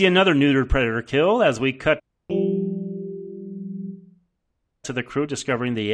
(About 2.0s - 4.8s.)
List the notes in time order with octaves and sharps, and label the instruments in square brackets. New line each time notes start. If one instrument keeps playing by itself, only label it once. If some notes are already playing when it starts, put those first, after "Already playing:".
[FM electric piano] F3 G3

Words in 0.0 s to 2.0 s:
another neutered predator kill as we cut